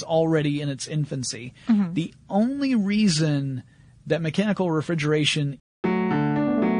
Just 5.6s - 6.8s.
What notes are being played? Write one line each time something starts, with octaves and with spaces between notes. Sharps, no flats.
F#3 A3
D3
D4
B3
F#3 A3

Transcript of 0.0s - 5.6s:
already in its infancy. Mm-hmm. The only reason that mechanical refrigeration